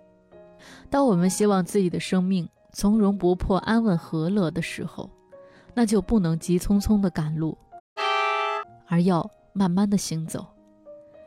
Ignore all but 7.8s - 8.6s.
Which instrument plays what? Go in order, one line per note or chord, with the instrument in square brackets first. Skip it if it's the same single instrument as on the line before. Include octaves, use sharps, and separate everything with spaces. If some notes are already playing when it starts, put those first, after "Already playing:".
[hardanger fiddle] G4 [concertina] G#4 E5 A5